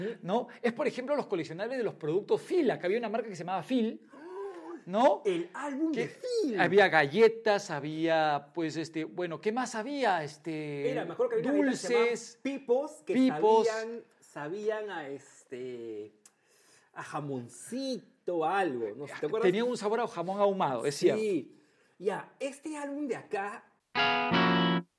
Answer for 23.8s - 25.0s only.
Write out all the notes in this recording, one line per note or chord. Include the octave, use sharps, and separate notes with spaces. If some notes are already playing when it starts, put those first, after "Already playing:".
B3 G#4 F5
F3 A#3 C#4 E4 F#4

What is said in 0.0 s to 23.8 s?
¿no? Es, por ejemplo, los coleccionables de los productos Fila, que había una marca que se llamaba Phil, ¿no? El álbum Que de Phil. Había galletas, había, pues, este, bueno, ¿qué más había? Este, Era, me acuerdo que había dulces. Pipos que Pipos. sabían, sabían a este a jamoncito, a algo, no sé, ¿te acuerdas? Tenía un sabor a jamón ahumado, es cierto. Sí. Ya, este álbum de acá,